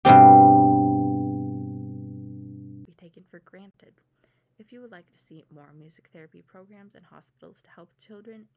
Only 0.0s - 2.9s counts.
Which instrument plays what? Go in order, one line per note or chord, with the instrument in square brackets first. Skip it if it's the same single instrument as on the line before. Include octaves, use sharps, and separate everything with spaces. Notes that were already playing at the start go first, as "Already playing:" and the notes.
[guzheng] G2 B2 C4 G4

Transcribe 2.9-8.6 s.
be taken for granted. If you would like to see more music therapy programs in hospitals to help children